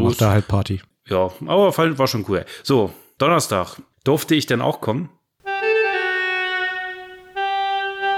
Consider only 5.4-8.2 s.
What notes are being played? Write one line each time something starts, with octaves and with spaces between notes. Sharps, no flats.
G4
A4
A4
G4
F#4
G4
G4